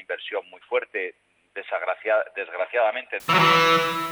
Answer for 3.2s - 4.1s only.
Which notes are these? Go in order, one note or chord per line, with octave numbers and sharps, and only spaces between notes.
E3
F#3
E3